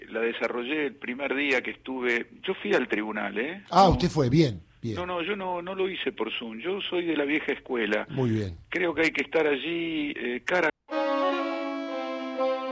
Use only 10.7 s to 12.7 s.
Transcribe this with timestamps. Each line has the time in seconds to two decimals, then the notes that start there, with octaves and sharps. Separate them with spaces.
10.91 C#4 D#4
11.23 F#4
11.32 F4
11.39 E4
11.88 C4
12.36 C4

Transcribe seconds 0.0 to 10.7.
la desarrollé el primer día que estuve. Yo fui al tribunal, ¿eh? Ah, No, usted fue, bien, bien. No, no, yo no, no lo hice por Zoom. Yo soy de la vieja escuela. Muy bien. Creo que hay que estar allí eh, cara